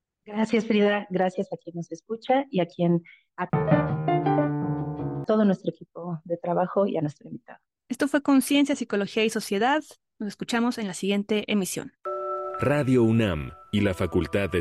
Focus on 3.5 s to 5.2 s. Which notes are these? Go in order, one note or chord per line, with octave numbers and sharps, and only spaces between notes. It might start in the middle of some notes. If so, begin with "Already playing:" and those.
D#2 A4
D#5
D#2 D4 D5
D#2
D3 F4 F5
D3 G4 G5
D4 D5
D3
D#2
D3
C#2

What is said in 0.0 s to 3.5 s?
Gracias, Frida. Gracias a quien nos escucha y a quien, a